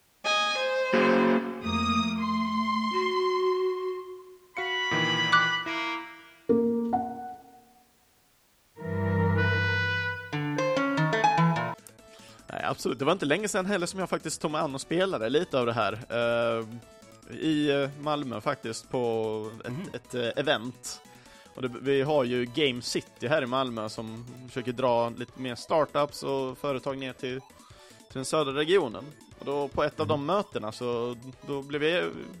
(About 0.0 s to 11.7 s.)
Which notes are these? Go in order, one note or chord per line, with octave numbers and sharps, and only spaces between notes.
D#5 G#5
C5
A#3 F#4 G#4
F2 A3 A#3 D#6
C6
F#4
F#4 F5 B5 C#7
A#2 D#3 E3
D6 F#6
A#3 E4
A#3
F#5
G2 E3 A#4
B4
D3
C5
C#4
D#3
A3
G#5
E3
A#2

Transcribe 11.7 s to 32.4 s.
Nej, absolut. Det var inte länge sedan heller som jag faktiskt tog mig an och spelade lite av det här. Eh, I Malmö faktiskt, på ett, Mhm. ett eh, event. Och det, vi har ju Game City här i Malmö som försöker dra lite mer startups och företag ner till, till den södra regionen. Och då på ett av de mötena så då blev jag,